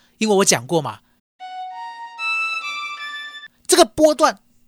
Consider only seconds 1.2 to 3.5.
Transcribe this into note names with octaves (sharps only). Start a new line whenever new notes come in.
F#5
A#5
E6
D6
A6